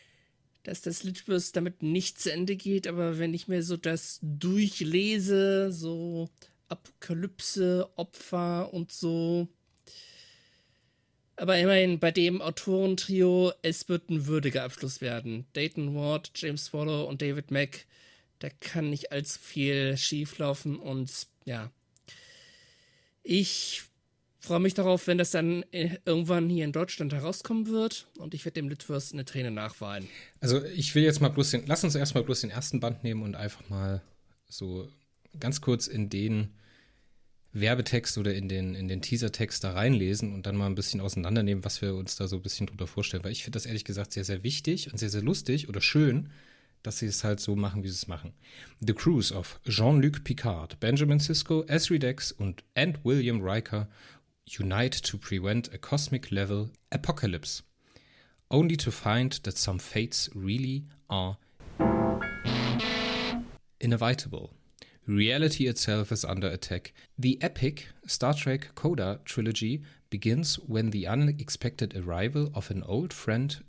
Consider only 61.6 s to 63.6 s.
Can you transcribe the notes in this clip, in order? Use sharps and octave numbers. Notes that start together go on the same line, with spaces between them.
D#1 D2 A2
F6 G#6 C#7
B2 A3
A3 B3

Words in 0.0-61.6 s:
dass das Litverse damit nicht zu Ende geht. Aber wenn ich mir so das durchlese, so Apokalypse, Opfer und so. Aber immerhin bei dem Autorentrio, es wird ein würdiger Abschluss werden. Dayton Ward, James Swallow und David Mack da kann nicht allzu viel schieflaufen und ja. Ich freue mich darauf, wenn das dann äh, irgendwann hier in Deutschland herauskommen wird und ich werde dem Litwurst eine Träne nachweinen. Also ich will jetzt mal bloß den, lass uns erstmal bloß den ersten Band nehmen und einfach mal so ganz kurz in den Werbetext oder in den, in den Teasertext da reinlesen und dann mal ein bisschen auseinandernehmen, was wir uns da so ein bisschen drunter vorstellen. Weil ich finde das ehrlich gesagt sehr, sehr wichtig und sehr, sehr lustig oder schön, dass sie es halt so machen, wie sie es machen. The Cruise of Jean-Luc Picard, Benjamin Sisko, Esri Dex und and William Riker unite to prevent a cosmic level apocalypse, only to find that some fates really are